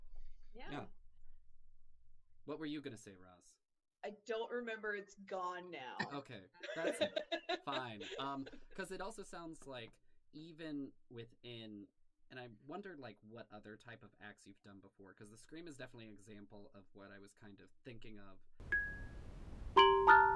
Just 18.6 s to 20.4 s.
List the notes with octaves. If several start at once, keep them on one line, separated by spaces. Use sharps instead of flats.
G#6
G4 A#5 C6 G#6 D7 F#7
A5 A#5 D#6 F6 F#6 A6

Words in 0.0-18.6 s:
Yeah. Yeah. what were you gonna say, Roz? I don't remember. It's gone now. Okay. That's fine. Um, because it also sounds like even within, and I wondered like what other type of acts you've done before. Because the scream is definitely an example of what I was kind of thinking of